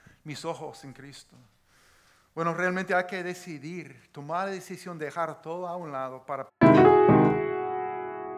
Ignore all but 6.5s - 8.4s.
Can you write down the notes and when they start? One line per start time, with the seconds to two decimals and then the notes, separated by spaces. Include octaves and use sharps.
6.61 C3 D#3 G#3 E4
6.77 F#4
6.85 G#4
7.08 C3 D#3 G#3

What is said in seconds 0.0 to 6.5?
mis ojos en Cristo? Bueno, realmente hay que decidir, tomar la decisión de dejar todo a un lado para